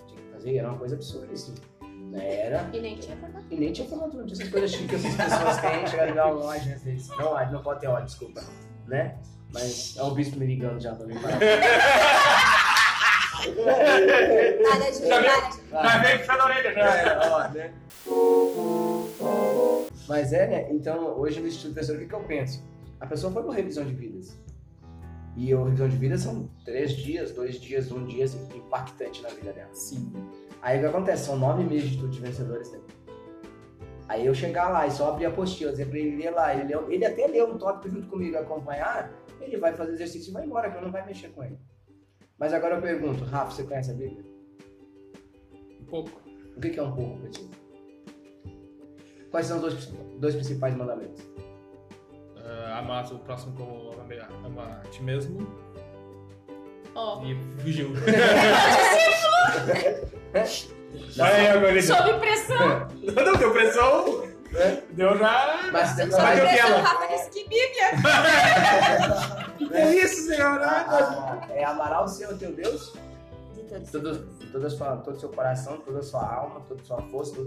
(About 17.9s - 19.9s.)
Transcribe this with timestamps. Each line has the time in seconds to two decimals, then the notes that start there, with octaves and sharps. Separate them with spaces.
18.07 C4 C#4 F#4 A4 A#4
18.54 E3 A3 F4 A4
19.20 D3 G3 G#3 A#3 C5
19.52 A#3 B3 D#4 G#4 B4 C5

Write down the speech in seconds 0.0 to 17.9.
Tinha que fazer, era uma coisa absurda, assim. Né, Era. E nem tinha formação. E nem tinha formatura, essas coisas chiques que essas pessoas têm, chegar a ligar um ódio às vezes. Não ódio, não pode ter ódio, desculpa. Né? Mas é o bispo me ligando já de Já veio puxando a orelha já. É, ó, né?